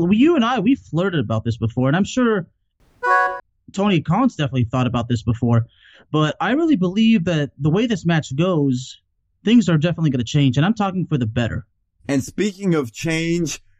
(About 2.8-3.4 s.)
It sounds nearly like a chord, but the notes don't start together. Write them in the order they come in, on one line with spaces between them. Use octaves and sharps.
B4 F#4 C#5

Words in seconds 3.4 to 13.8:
Tony Khan's definitely thought about this before. But I really believe that the way this match goes, things are definitely going to change, and I'm talking for the better. And speaking of change,